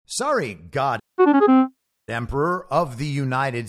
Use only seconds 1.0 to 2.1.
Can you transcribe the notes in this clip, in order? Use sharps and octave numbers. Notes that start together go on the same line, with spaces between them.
F#4
D4
C#4
G#4
C4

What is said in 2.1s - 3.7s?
Emperor of the United